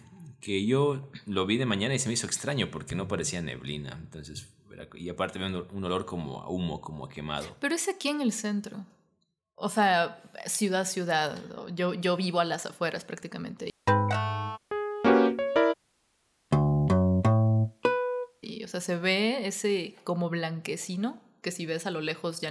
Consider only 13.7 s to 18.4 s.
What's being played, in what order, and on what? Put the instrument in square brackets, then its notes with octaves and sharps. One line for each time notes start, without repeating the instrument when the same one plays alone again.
[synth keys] G#2 [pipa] C4 B4
[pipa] A3 E5 F#5
[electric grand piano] G#4
A#3 C#4 F#4 G4 B4
C#5
E4 A#4 D5
[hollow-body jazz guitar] D2
F#2
A2
B4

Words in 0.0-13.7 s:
que yo lo vi de mañana y se me hizo extraño porque no parecía neblina. Entonces, y aparte veo un, olor como a humo, como a quemado. Pero es aquí en el centro. O sea, ciudad, ciudad. Yo, yo vivo a las afueras prácticamente.